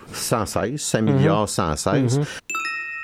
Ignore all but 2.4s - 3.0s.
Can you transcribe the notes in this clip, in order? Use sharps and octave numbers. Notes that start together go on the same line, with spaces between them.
E7
E6
D#7
A#6